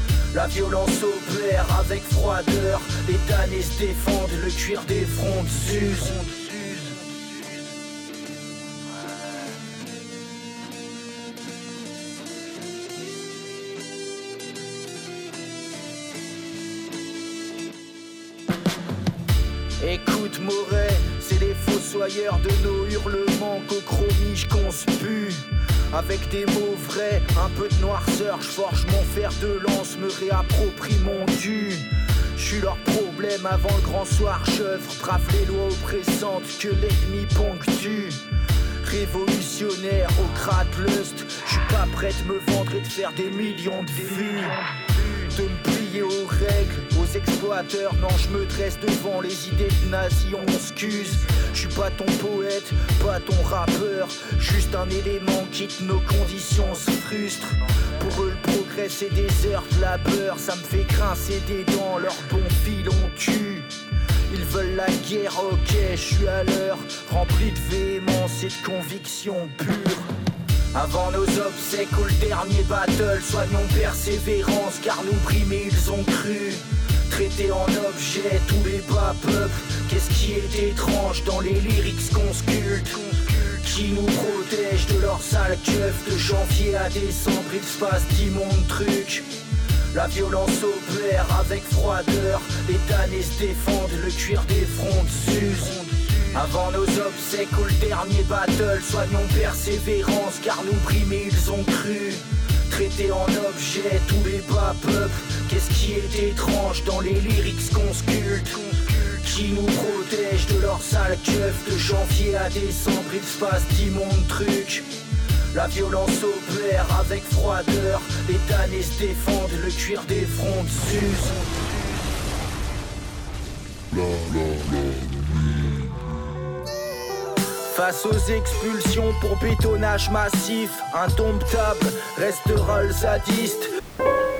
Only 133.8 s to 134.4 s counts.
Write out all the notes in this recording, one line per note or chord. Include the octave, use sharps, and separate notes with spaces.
C5
C#5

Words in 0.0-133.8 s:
la violence opère avec froideur Les damnés se défendent, le cuir des fronts s'use C'est les fossoyeurs de nos hurlements chromie qu'on se. Avec des mots vrais, un peu de noirceur, je forge mon fer de lance, me réapproprie mon dû. Je suis leur problème avant le grand soir, j'œuvre, brave les lois oppressantes que l'ennemi ponctue. Révolutionnaire au crâte lust, je suis pas prêt de me vendre et de faire des millions de vues aux règles, aux exploiteurs. Non, je me dresse devant les idées de nazis, on m'excuse. Je suis pas ton poète, pas ton rappeur. Juste un élément quitte nos conditions se frustrent. Pour eux, le progrès, c'est des heures de labeur. Ça me fait grincer des dents, leur bon filon tue. Ils veulent la guerre, ok, je suis à l'heure. Rempli de véhémence et de conviction pure. Avant nos obsèques ou le dernier battle, soignons persévérance car nous primés ils ont cru. Traités en objet tous les bas peuples, qu'est-ce qui est étrange dans les lyrics qu'on sculpte Qui nous protège de leur sale keuf de janvier à décembre, il se passe d'immondes trucs. La violence opère avec froideur, les damnés se défendent, le cuir des fronts s'use. Avant nos obsèques ou le dernier battle, soignons persévérance car nous primés ils ont cru. Traités en objet tous les bas peuples, qu'est-ce qui est étrange dans les lyrics qu'on sculpte? Qui nous protège de leur sale keuf de janvier à décembre, il se passe d'immondes trucs. La violence opère avec froideur, les damnés se défendent, le cuir des fronts s'use. Face aux expulsions pour bétonnage massif, indomptable restera le sadiste.